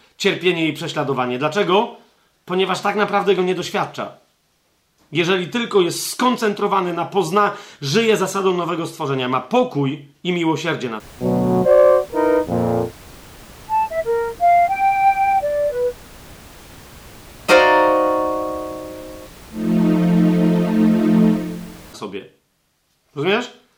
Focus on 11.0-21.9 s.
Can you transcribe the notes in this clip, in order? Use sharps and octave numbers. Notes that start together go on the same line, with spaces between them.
D2 B2 F#3
F#4 C5 D5
D#4 E4 A#4 B4
F2 A#2
A5
E5
A#4
F5
G5
D5
B4
D#4 F#4 A#4 C5 D5 F5
F3 A3 D#4